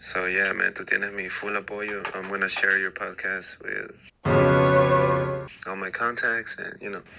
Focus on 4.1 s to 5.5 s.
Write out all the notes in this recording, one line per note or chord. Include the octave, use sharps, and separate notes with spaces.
B1 F2 C#3 F4 G4 B4 C#5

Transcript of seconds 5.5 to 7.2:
all my contacts, and you know,